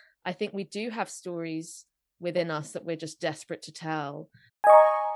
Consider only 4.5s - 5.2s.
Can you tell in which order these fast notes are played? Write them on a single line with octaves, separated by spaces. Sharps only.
G#5 D#5 C#6 A#5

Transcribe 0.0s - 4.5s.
I think we do have stories within us that we're just desperate to tell.